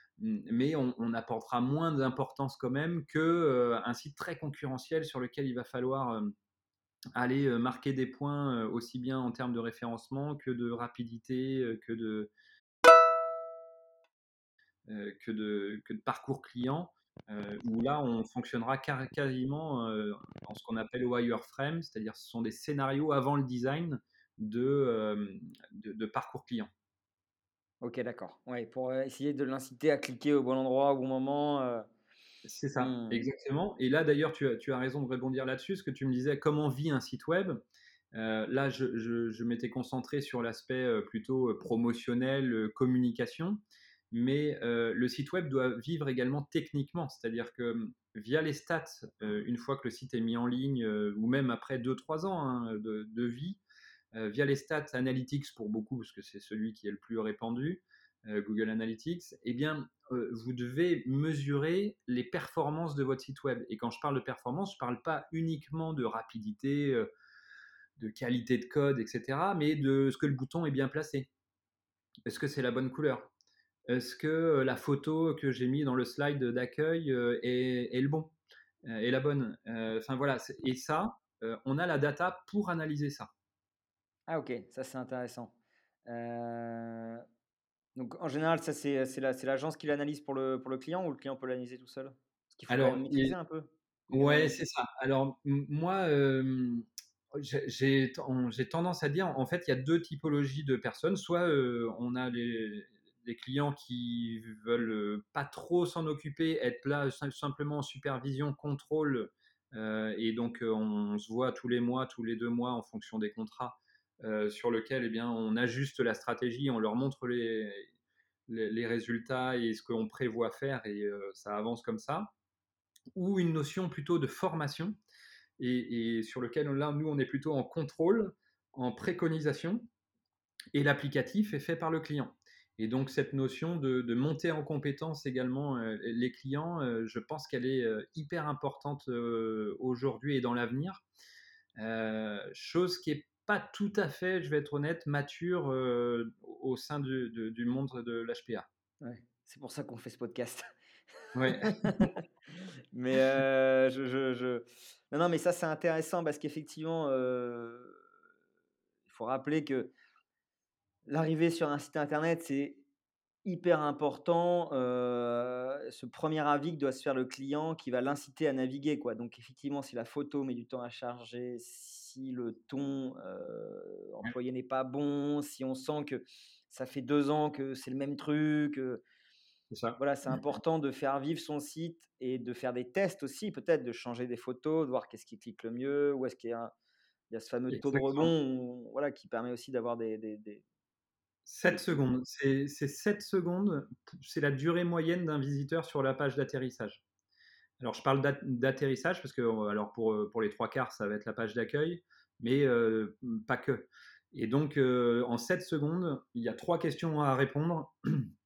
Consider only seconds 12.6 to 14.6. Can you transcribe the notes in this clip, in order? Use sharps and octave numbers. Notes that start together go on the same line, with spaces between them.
B4 E5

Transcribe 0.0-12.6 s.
mais on, on, apportera moins d'importance quand même qu'un un site très concurrentiel sur lequel il va falloir aller euh, marquer des points euh, aussi bien en termes de référencement que de rapidité, euh, que de,